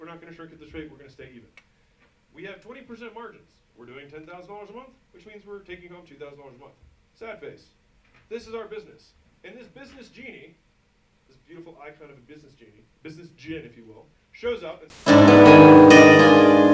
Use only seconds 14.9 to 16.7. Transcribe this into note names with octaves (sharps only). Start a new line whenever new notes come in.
G#2 D4 E4
B3
D#3 G#5
D4 D5 D#5
F4 G#4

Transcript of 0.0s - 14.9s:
We're not going to shrink at this rate. We're going to stay even. We have 20% margins. We're doing $10,000 a month, which means we're taking home $2,000 a month. Sad face. This is our business. And this business genie, this beautiful icon of a business genie, business gin, if you will, shows up and